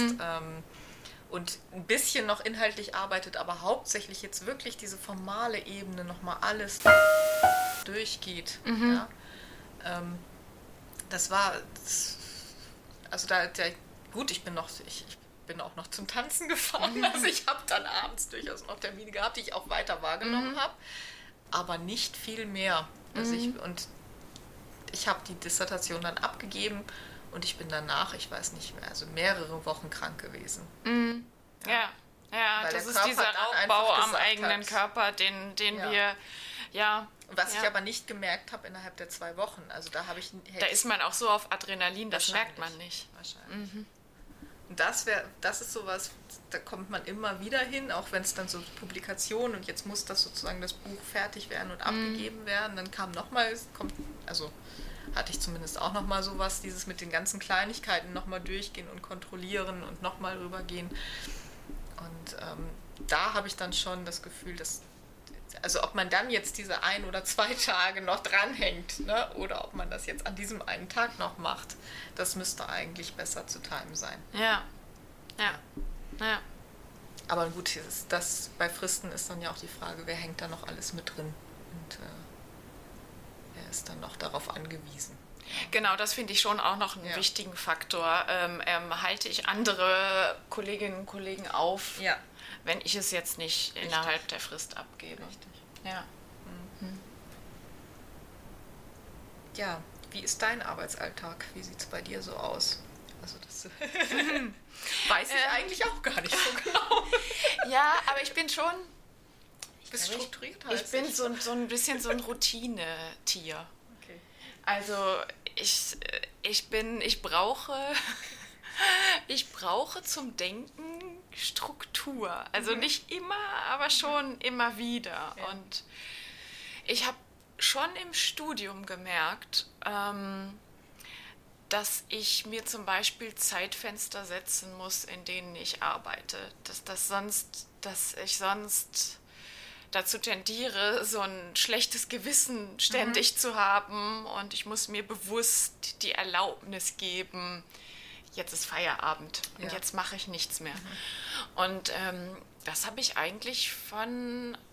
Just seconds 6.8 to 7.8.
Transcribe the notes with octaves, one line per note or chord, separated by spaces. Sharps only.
D#5 F6 C7
F#5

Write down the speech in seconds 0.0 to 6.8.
-hmm. Ähm, und ein bisschen noch inhaltlich arbeitet, aber hauptsächlich jetzt wirklich diese formale Ebene nochmal alles